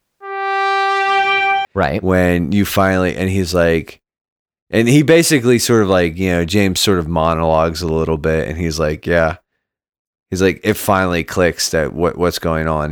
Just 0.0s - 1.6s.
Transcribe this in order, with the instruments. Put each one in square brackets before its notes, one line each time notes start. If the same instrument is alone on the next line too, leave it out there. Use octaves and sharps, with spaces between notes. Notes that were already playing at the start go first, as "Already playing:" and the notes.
[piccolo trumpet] G4
[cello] G5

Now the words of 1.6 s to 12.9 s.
Right. When you finally, and he's like, and he basically sort of like, you know, James sort of monologues a little bit and he's like, yeah, he's like, it finally clicks that what what's going on.